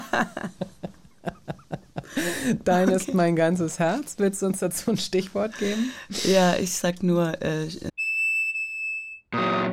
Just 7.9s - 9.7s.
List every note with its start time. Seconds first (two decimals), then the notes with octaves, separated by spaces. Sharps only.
7.98 E7
8.54 E7
9.33 A#2 F#3 D#6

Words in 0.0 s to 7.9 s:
Dein ist mein ganzes Herz. Willst du uns dazu ein Stichwort geben? Ja, ich sag nur äh,